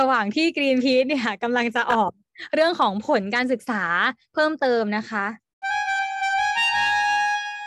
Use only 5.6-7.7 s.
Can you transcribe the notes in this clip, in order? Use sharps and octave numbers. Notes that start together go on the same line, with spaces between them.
G5
G#5
G5
G5
G#5
A#5
G#5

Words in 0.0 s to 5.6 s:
ระหว่างที่กรีนพีซเนี่ยกำลังจะออกเรื่องของผลการศึกษาเพิ่มเติมนะคะ